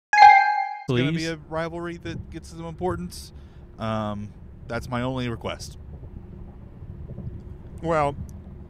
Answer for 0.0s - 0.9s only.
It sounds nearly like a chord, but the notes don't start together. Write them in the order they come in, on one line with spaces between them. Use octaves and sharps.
G#5 C7 G5